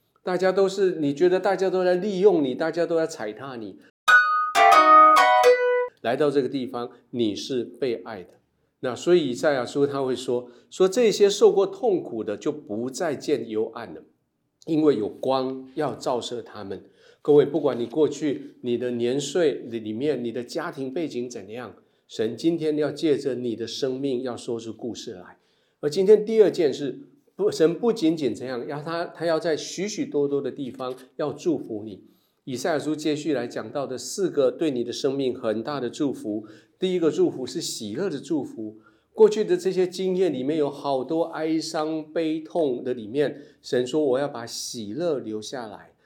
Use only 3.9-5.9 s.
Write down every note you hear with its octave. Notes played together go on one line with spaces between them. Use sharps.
D#6 F#6
A3 F4 G4
D#4 F#4 D#5
D#5 F#5 B5 C#6
B4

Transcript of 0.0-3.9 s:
大家都是你觉得大家都在利用你，大家都在踩踏你。